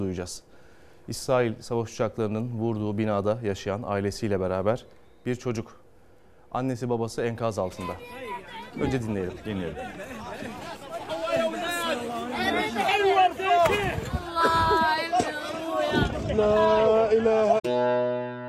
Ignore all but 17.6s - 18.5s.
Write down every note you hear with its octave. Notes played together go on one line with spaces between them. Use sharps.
B2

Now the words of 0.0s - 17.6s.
duyacağız. İsrail savaş uçaklarının vurduğu binada yaşayan ailesiyle beraber bir çocuk. Annesi babası enkaz altında. Önce dinleyelim. Dinleyelim. لا إله